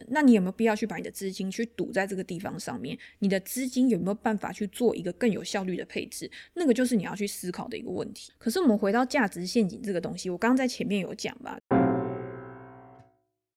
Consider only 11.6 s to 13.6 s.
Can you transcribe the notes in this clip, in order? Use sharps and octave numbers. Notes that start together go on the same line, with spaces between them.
B1 A2 C3 C4 F5